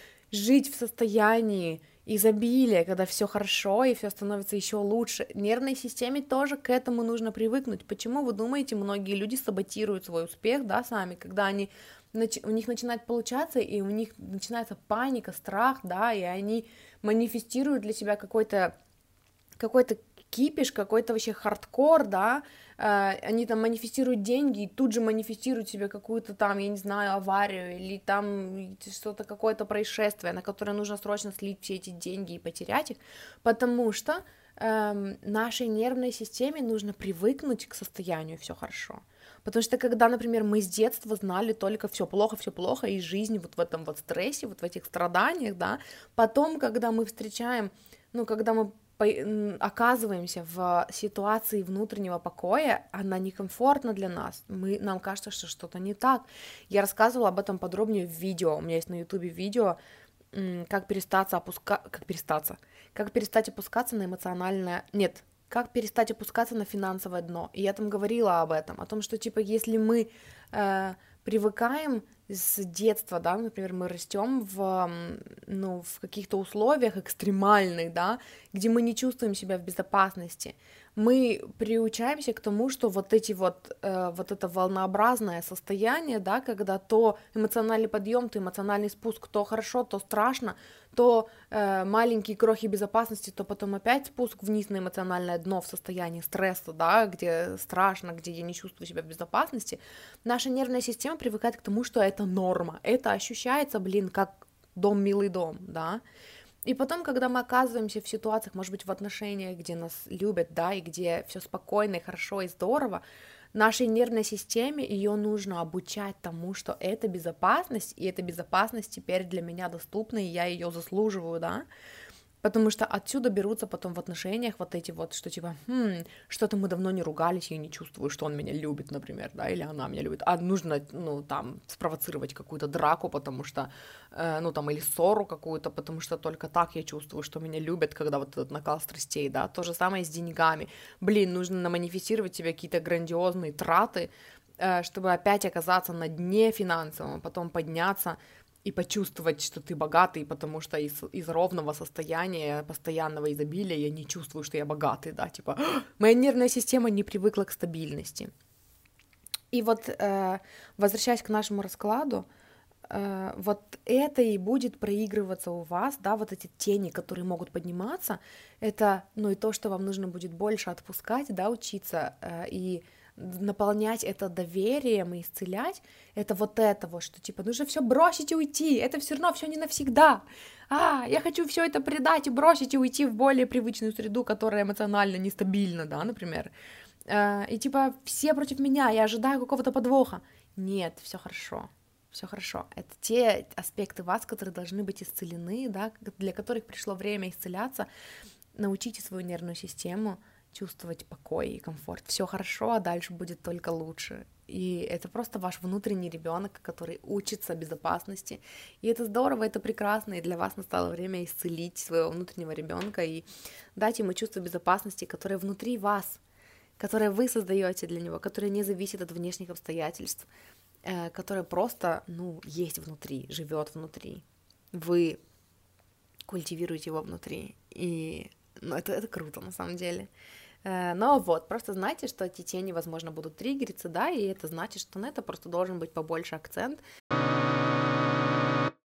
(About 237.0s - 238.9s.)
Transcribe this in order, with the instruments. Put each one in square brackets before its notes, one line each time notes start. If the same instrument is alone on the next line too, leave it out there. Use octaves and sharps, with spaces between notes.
[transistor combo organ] B2 D3 C#4 D#4